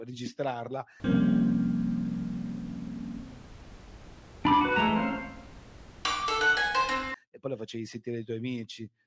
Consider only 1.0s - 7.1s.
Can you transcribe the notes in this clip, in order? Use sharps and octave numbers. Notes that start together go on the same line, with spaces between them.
C3 F3 G3 A#3 C4 C#4
D4 B5 D6
F#4 B4
E3 G#3 A3 A#5
C4 C#4 C5 F5
D6
A4
F#5
G#5
C5
C4